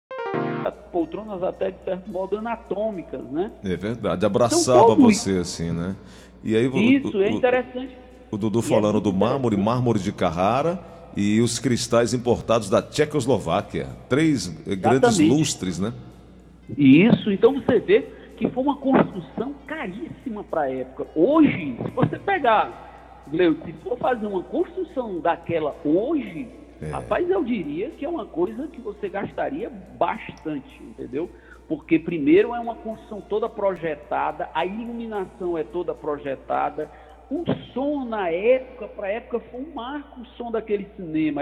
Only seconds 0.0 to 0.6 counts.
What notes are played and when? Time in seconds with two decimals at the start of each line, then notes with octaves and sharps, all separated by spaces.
0.11 C5
0.18 A#4
0.26 G4
0.34 C3 D#3 A#3 F4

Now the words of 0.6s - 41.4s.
poltronas até de certo modo anatômicas, né? É verdade, abraçava você assim, né? E aí Isso, o, é interessante. O, o Dudu falando é do mármore, mármore de Carrara e os cristais importados da Tchecoslováquia. Três Exatamente. grandes lustres, né? Isso, então você vê que foi uma construção caríssima para a época. Hoje, se você pegar, Gleu, se for fazer uma construção daquela hoje, é. rapaz, eu diria que é uma coisa que você gastaria bastante, entendeu? Porque primeiro é uma construção toda projetada, a iluminação é toda projetada, o som na época, para a época, foi um marco o som daquele cinema.